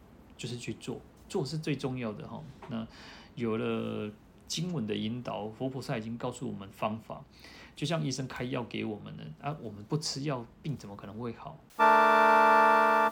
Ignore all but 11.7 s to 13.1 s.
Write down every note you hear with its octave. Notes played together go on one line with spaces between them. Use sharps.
A3 D4 A#4 A5 D6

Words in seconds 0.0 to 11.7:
就是去做，做是最重要的哈。那有了经文的引导，佛菩萨已经告诉我们方法，就像医生开药给我们的，啊，我们不吃药，病怎么可能会好？